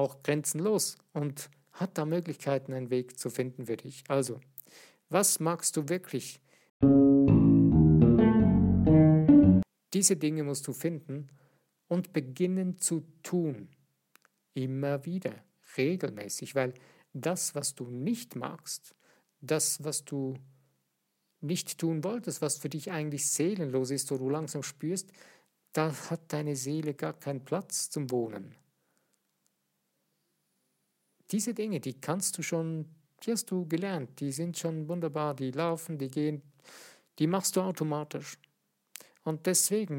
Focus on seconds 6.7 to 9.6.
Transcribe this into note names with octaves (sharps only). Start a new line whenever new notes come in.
C#3
A1
D#2
A#2
A3
F#1
D#3
D4
F#2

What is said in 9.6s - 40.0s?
Diese Dinge musst du finden und beginnen zu tun. Immer wieder, regelmäßig, weil das, was du nicht magst, das, was du nicht tun wolltest, was für dich eigentlich seelenlos ist, wo du langsam spürst, da hat deine Seele gar keinen Platz zum Wohnen. Diese Dinge, die kannst du schon, die hast du gelernt, die sind schon wunderbar, die laufen, die gehen, die machst du automatisch. Und deswegen